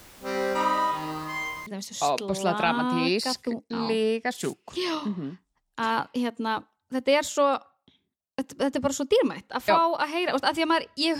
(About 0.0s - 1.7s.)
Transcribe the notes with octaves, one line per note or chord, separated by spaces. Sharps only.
G3 C4
D#4 B5
D#3
C6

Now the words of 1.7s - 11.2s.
opasla dramatísk, líka sjúk. Já, Mhm. að hérna, þetta er svo þetta, þetta er bara svo dýrmætt að fá að heyra, að því að maður, ég